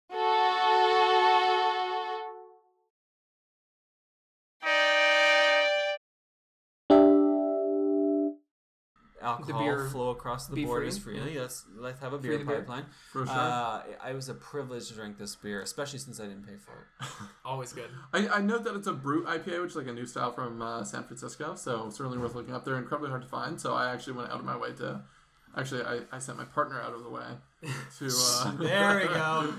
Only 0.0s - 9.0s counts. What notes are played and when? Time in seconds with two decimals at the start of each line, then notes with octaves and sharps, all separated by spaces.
0.15 F#4 A4
4.65 D#4 D5 G5
6.90 D4 G4 E5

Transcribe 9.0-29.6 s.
alcohol beer flow across the be borders free. freely. Let's let's have a Free beer the beer. pipeline. For sure. Uh, I was a privilege to drink this beer, especially since I didn't pay for it. Always good. I, I note that it's a Brut IPA, which is like a new style from uh, San Francisco. So certainly worth looking up. They're incredibly hard to find. So I actually went out of my way to. Actually, I, I sent my partner out of the way to. Uh, There we go.